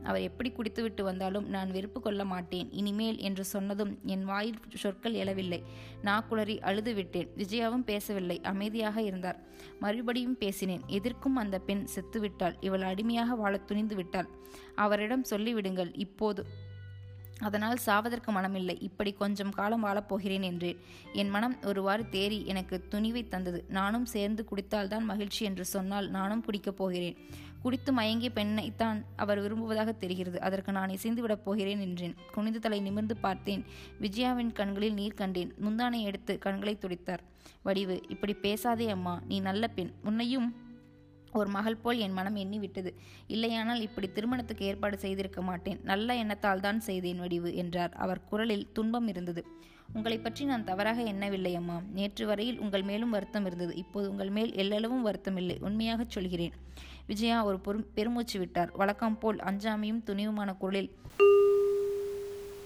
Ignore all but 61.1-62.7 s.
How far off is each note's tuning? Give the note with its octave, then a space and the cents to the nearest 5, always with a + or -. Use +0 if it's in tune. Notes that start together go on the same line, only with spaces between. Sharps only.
G4 +45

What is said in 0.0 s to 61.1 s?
அவர் எப்படி குடித்துவிட்டு வந்தாலும் நான் வெறுப்பு கொள்ள மாட்டேன். இனிமேல் என்று சொன்னதும் என் வாயில் சொற்கள் எழவில்லை. நாக்குளறி அழுது விட்டேன். விஜயாவும் பேசவில்லை. அமைதியாக இருந்தார். மறுபடியும் பேசினேன். எதிர்க்கும் அந்த பெண் செத்துவிட்டாள். இவள் அடிமையாக வாழ துணிந்து விட்டாள். அவரிடம் சொல்லிவிடுங்கள். இப்போது அதனால் சாவதற்கு மனமில்லை. இப்படி கொஞ்சம் காலம் வாழப்போகிறேன் என்றேன். என் மனம் ஒருவாறு தேறி எனக்கு துணிவை தந்தது. நானும் சேர்ந்து குடித்தால்தான் மகிழ்ச்சி என்று சொன்னால் நானும் குடிக்கப் போகிறேன். குடித்து மயங்கிய பெண்ணைத்தான் அவர் விரும்புவதாக தெரிகிறது. அதற்கு நான் இசைந்து விடப் போகிறேன் என்றேன். குனிந்து தலை நிமிர்ந்து பார்த்தேன். விஜயாவின் கண்களில் நீர் கண்டேன். முந்தானை எடுத்து கண்களை துடைத்தார். வடிவு இப்படி பேசாதே அம்மா. நீ நல்ல பெண். உன்னையும் ஒரு மகள் போல் என் மனம் எண்ணி விட்டது. இல்லையானால் இப்படி திருமணத்துக்கு ஏற்பாடு செய்திருக்க மாட்டேன். நல்ல எண்ணத்தால் தான் செய்தேன் வடிவு என்றார். அவர் குரலில் துன்பம் இருந்தது. உங்களை பற்றி நான் தவறாக எண்ணவில்லை அம்மா. நேற்று வரையில் உங்கள் மேலும் வருத்தம் இருந்தது. இப்போது உங்கள் மேல் எல்லளவும் வருத்தம் இல்லை. உண்மையாகச் சொல்கிறேன். விஜயா ஒரு பெரும் பெருமூச்சு விட்டார். வழக்கம் போல் அஞ்சாமியும் துணிவுமான குரலில்